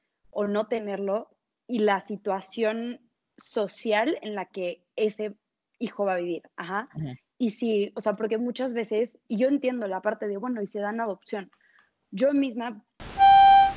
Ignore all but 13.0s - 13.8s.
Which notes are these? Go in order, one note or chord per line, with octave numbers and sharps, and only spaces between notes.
G5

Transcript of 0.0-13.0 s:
o no tenerlo y la situación social en la que ese hijo va a vivir. Ajá. Y sí, o sea, porque muchas veces, y yo entiendo la parte de, bueno, y se dan adopción. Yo misma,